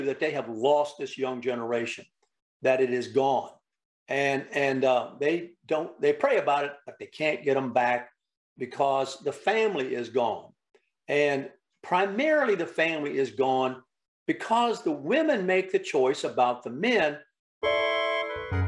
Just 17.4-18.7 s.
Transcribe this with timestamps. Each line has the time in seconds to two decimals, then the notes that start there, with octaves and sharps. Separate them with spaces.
17.63 E4 A4 D5 C6 C#6
18.29 B4
18.52 F#2 G#4 A#4 F#5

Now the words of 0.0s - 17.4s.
that they have lost this young generation, that it is gone. And, and uh, they don't, they pray about it, but they can't get them back because the family is gone. And primarily the family is gone because the women make the choice about the men.